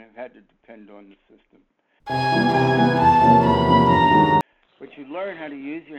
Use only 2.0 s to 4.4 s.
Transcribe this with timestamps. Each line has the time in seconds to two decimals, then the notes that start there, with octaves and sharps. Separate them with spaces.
2.09 C3 G#5
2.32 E3 G3 B3
2.54 C3 G#5
2.77 E3 G3 B3
2.99 E2 A5
3.21 C3 F3 A#3 C#4
3.44 E2 B5
3.66 C3 F3 A#3 C#4
3.89 G2 A#5
4.11 D#3 G#3 C#4 F#4